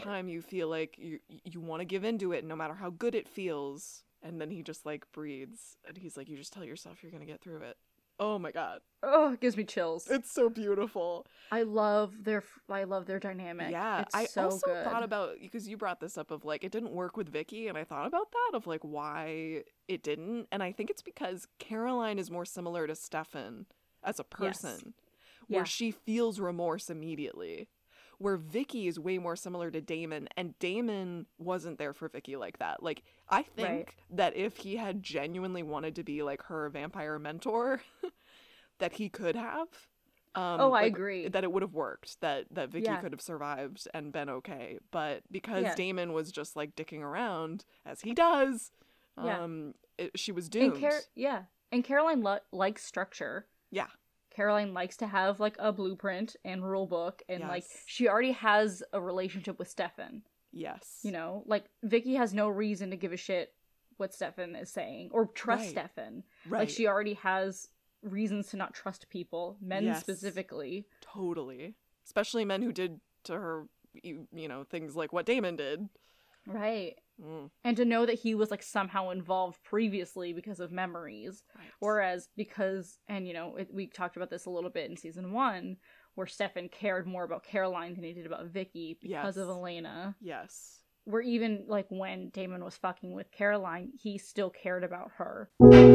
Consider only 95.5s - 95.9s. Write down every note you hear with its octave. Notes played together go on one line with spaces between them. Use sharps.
B2 B3 G#4 B4